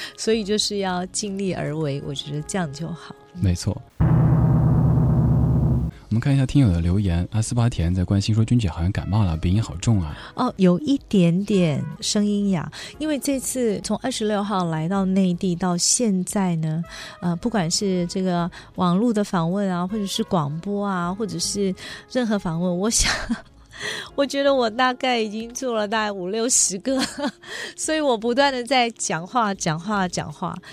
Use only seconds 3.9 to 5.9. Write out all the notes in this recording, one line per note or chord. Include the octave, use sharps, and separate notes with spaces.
C#2 B2 D#3 E3